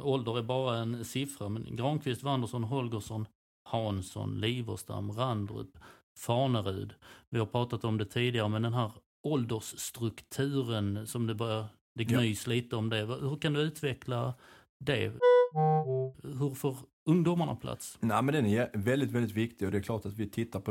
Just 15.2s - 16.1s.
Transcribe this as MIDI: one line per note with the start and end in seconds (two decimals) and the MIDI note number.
15.22 15.41 71
15.54 15.78 51
15.84 16.04 48